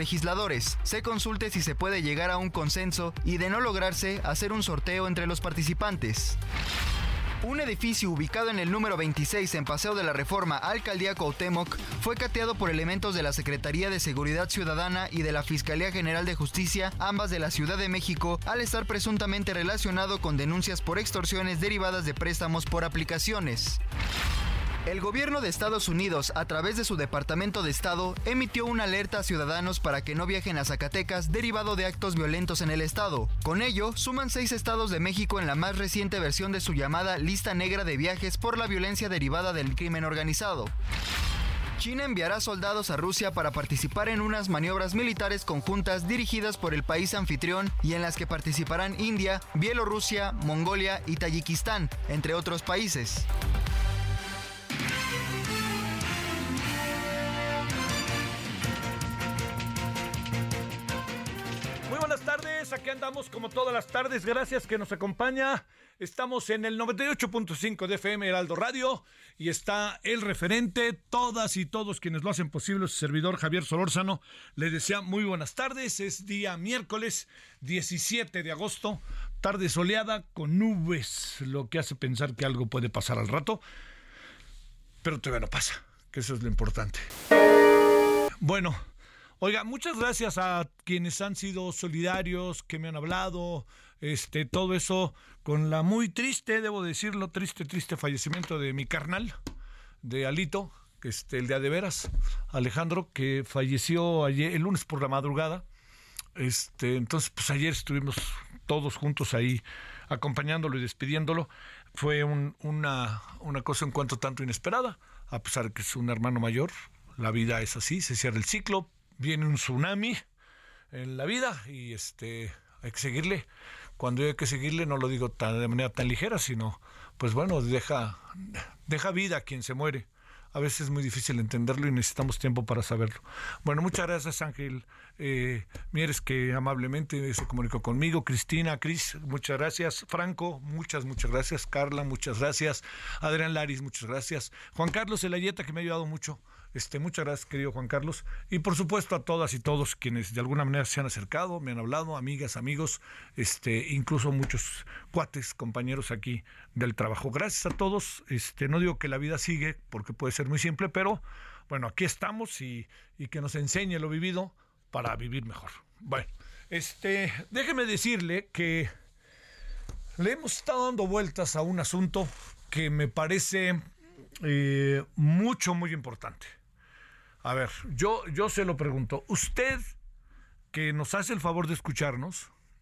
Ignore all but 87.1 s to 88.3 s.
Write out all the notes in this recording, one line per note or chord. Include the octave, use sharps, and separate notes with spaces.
D4 G#4 A#4 D5 D#5